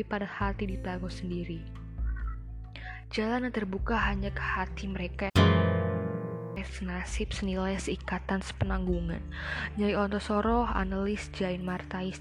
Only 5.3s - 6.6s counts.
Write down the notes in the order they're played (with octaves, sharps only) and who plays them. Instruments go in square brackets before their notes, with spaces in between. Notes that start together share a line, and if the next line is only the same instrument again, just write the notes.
[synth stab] F#2 G#3 [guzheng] A#2 E3 F3